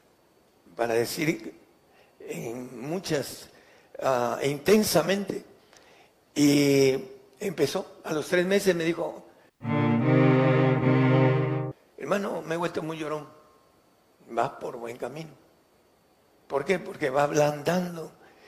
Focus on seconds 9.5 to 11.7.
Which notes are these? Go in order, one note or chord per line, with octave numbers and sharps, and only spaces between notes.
A#2 D3
C3 D#3
C3 D#3